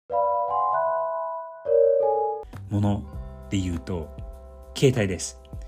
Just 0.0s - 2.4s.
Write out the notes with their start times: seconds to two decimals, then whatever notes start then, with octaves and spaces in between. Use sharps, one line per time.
0.10 B4 D5 F5 B5
0.48 F#5 G#5 C6
0.73 E5 B5 F#6
1.65 A#4 C#5 D5
2.00 A4 G#5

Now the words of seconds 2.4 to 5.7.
もので言うと携帯です。